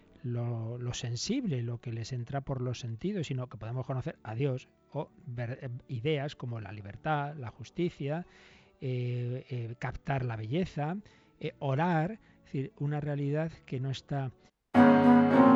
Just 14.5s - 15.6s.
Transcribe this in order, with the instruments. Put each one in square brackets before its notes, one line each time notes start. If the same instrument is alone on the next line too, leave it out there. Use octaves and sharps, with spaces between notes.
[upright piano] G#2 D#3 G#3 C#4 [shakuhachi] B3
[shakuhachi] B3
[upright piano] A#2 F3 A#3 C#4 F#4 [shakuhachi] C4